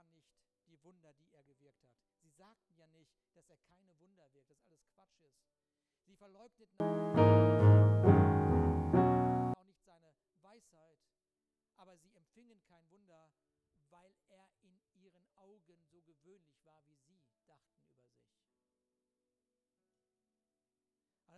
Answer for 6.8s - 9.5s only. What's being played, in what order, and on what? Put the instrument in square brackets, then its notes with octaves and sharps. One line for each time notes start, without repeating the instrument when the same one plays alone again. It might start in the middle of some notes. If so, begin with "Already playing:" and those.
Already playing: [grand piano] E3 G#3 D#4
[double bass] G#2 [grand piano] E3 A#3 D#4 A#4
[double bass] G#2
[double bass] F#2 [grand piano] D#3 G#3 C#4 F#4
[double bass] E2
[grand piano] B2 F#3 C#4 F#4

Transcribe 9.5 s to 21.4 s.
auch nicht seine Weisheit, aber sie empfingen kein Wunder, weil er in ihren Augen so gewöhnlich war, wie sie dachten über sich. Aber